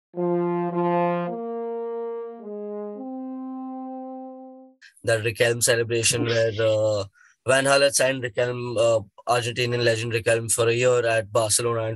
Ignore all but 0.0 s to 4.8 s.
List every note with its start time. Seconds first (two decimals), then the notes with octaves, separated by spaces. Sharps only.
0.15 F3
0.71 F3
1.27 A#3
2.40 G#3
2.96 C4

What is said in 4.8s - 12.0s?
that Riquelme celebration where uh, Van Gaal had signed Riquelme, uh, Argentinian legend Riquelme, for a year at Barcelona in